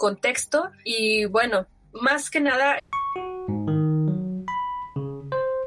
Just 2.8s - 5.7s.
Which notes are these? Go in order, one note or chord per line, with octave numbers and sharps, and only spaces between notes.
C#6
F#4
G#2
D#3
F#3
B5
C#3
C5